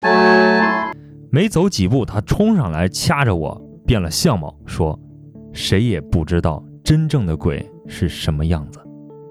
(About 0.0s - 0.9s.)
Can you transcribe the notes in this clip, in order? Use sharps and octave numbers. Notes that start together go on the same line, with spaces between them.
F#3 A3 G#5 A5
E4 C6